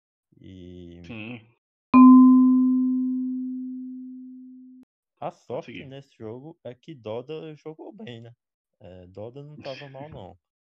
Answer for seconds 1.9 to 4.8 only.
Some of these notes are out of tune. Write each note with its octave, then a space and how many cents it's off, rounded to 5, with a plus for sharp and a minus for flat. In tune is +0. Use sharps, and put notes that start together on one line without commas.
C4 -40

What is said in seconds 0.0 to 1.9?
E Sim.